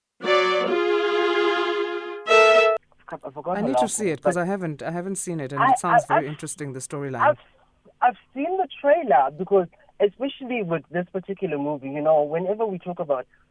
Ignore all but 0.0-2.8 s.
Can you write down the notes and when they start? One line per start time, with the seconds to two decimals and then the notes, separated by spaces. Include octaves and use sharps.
0.23 F#3 D5
0.68 F4 G#4
2.28 A4 A#4 E5